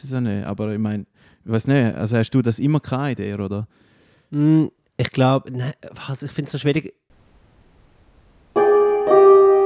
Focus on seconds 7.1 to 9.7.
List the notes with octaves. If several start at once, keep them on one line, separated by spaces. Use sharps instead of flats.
G#4 D5 G5
G4 D#5